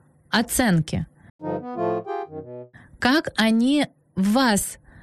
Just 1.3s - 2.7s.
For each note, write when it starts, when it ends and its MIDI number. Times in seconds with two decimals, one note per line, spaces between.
1.42 1.56 43
1.42 1.56 50
1.42 1.56 53
1.42 1.56 63
1.60 1.74 59
1.76 1.98 45
1.76 1.98 53
1.76 1.98 57
1.76 1.98 65
2.07 2.22 65
2.07 2.22 67
2.07 2.22 68
2.07 2.22 79
2.27 2.39 42
2.27 2.39 51
2.39 2.62 47